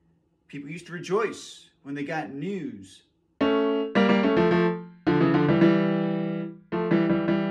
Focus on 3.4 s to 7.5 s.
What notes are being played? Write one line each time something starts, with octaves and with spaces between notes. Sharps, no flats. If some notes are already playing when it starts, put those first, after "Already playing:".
A3 C#4
G3 A#3
G3 A#3
A3 C#4
F3 A3
F3 A3
D3 F3
C#3 E3
D3 F3
E3 G3
E3 G3
F3 A3
E3 G3
E3 G3
E3 G3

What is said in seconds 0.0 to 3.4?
People used to rejoice when they got news